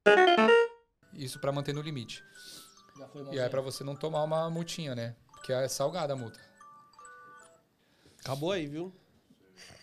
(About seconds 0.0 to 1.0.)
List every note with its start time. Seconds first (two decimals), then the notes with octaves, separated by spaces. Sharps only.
0.06 G#3
0.17 F#4
0.27 F4
0.37 A3
0.48 A#4